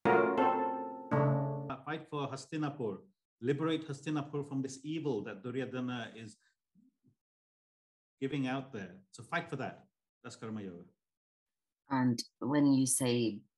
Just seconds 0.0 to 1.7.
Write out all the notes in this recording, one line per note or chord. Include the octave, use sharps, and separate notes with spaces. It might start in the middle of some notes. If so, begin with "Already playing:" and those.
A3 C#4 F4 F#4 A#4
C4 A4
C#3 A3 D4